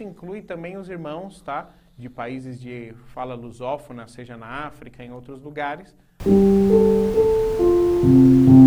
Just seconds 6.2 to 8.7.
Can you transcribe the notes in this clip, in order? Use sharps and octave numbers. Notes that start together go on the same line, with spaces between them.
G3
A4
A4
F4
C3
C3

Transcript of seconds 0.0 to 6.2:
inclui também os irmãos, tá? De países de fala lusófona, seja na África, em outros lugares,